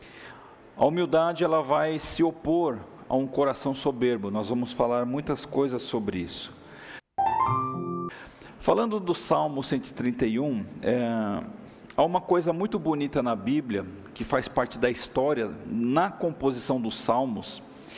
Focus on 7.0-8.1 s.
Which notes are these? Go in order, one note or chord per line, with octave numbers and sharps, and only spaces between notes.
G5
A5
A#5
C6
C3 D6
F3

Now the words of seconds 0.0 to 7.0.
A humildade ela vai se opor a um coração soberbo. Nós vamos falar muitas coisas sobre isso.